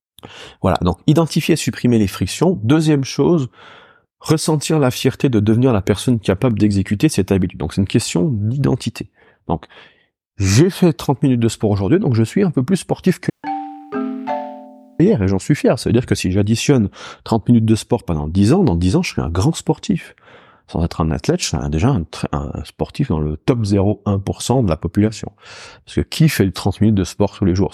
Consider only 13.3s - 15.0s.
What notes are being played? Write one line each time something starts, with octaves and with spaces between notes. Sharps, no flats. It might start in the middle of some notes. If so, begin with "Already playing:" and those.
D4 G5
A3 C4 G#4
D5 F5 F#5 A5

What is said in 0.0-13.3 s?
Voilà. Donc, identifier et supprimer les frictions. Deuxième chose, ressentir la fierté de devenir la personne capable d'exécuter cette habitude. Donc, c'est une question d'identité. Donc, j'ai fait 30 minutes de sport aujourd'hui, donc je suis un peu plus sportif que